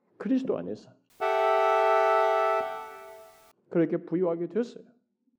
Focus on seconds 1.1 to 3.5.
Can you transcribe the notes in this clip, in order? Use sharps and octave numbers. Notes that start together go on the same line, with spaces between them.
G4 A4 E5 F#5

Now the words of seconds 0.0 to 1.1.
그리스도 안에서